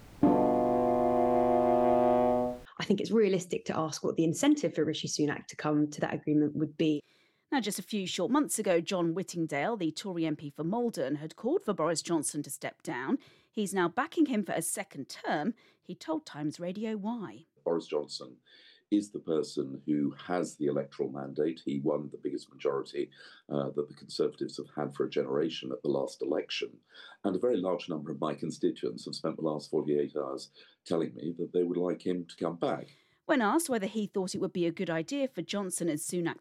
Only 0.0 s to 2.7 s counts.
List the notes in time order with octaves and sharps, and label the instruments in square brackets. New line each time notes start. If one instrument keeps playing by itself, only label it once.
[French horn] B2 [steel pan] D4 [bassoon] F4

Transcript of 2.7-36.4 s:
I think it's realistic to ask what the incentive for Rishi Sunak to come to that agreement would be. Now, just a few short months ago, John Whittingdale, the Tory MP for Maldon, had called for Boris Johnson to step down. He's now backing him for a second term. He told Times Radio why. Boris Johnson is the person who has the electoral mandate. He won the biggest majority uh, that the Conservatives have had for a generation at the last election. And a very large number of my constituents have spent the last 48 hours telling me that they would like him to come back. When asked whether he thought it would be a good idea for Johnson and Sunak